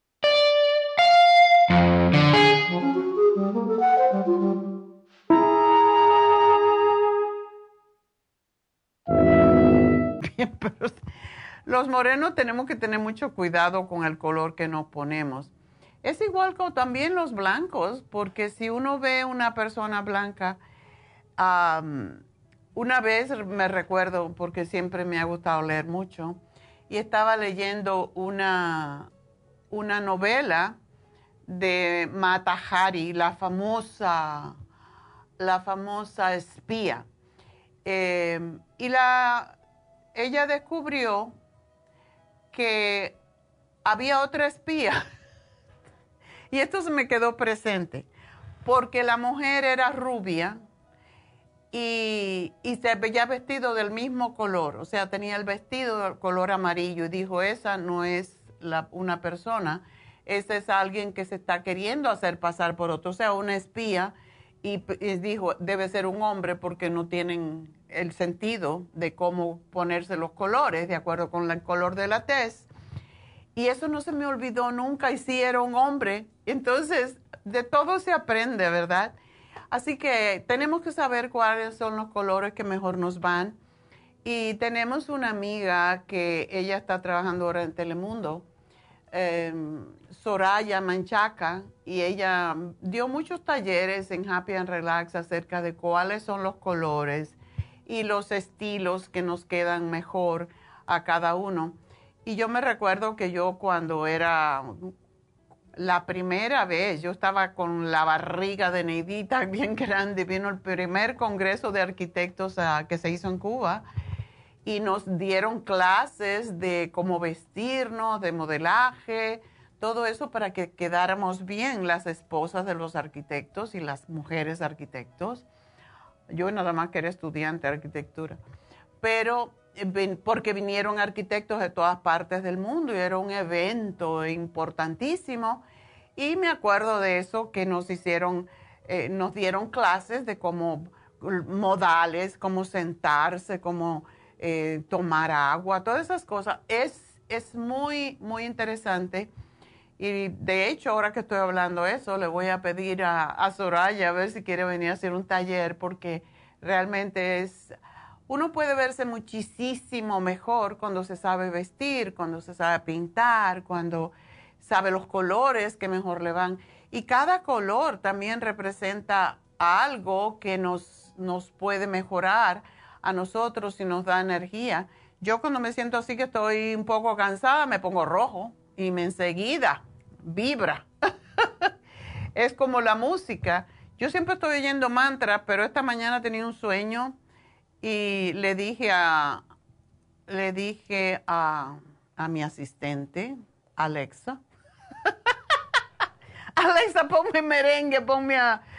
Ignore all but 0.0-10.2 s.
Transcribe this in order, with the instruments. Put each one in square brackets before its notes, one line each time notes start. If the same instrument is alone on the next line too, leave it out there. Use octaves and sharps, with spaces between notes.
[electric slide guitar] D5
F5
F2
D3
G#4
[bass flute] F3
C#4
F#4
G#4
G3
A#3
A4
F#5
C5
G3
F4
G3
[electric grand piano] E4 [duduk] G#4 [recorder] A#5
[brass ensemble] G#1 E2 E5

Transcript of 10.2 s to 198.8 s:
bien, pero los morenos tenemos que tener mucho cuidado con el color que nos ponemos. Es igual como también los blancos, porque si uno ve una persona blanca, una vez me recuerdo, porque siempre me ha gustado leer mucho, y estaba leyendo una, una novela de Mata Hari, la famosa, la famosa espía. Eh, y la, ella descubrió que había otra espía. y esto se me quedó presente, porque la mujer era rubia y, se veía vestido del mismo color, o sea, tenía el vestido del color amarillo y dijo, esa no es una persona, esa es alguien que se está queriendo hacer pasar por otro, o sea, una espía. Y, dijo, debe ser un hombre porque no tienen el sentido de cómo ponerse los colores de acuerdo con el color de la tez. Y eso no se me olvidó nunca y sí era un hombre. Entonces, de todo se aprende, ¿verdad? Así que tenemos que saber cuáles son los colores que mejor nos van. Y tenemos una amiga que ella está trabajando ahora en Telemundo, em, Soraya Manchaca, y ella dio muchos talleres en Happy and Relax acerca de cuáles son los colores y los estilos que nos quedan mejor a cada uno. Y yo me recuerdo que yo cuando era la primera vez, yo estaba con la barriga de Neidita bien grande, vino el primer congreso de arquitectos ah, que se hizo en Cuba y nos dieron clases de cómo vestirnos, de modelaje, todo eso para que quedáramos bien las esposas de los arquitectos y las mujeres arquitectos. Yo nada más que era estudiante de arquitectura. Pero eh, porque vinieron arquitectos de todas partes del mundo y era un evento importantísimo. Y me acuerdo de eso que nos hicieron, eh, nos dieron clases de cómo modales, cómo sentarse, cómo eh, tomar agua, todas esas cosas. Es, es muy, muy interesante. Y de hecho, ahora que estoy hablando eso, le voy a pedir a, a Soraya a ver si quiere venir a hacer un taller porque realmente es, uno puede verse muchísimo mejor cuando se sabe vestir, cuando se sabe pintar, cuando sabe los colores que mejor le van. Y cada color también representa algo que nos, nos puede mejorar a nosotros y nos da energía. Yo cuando me siento así que estoy un poco cansada, me pongo rojo y me enseguida vibra. es como la música. Yo siempre estoy oyendo mantras, pero esta mañana tenía un sueño y le dije a, le dije a, a mi asistente, Alexa, Alexa, ponme merengue, ponme a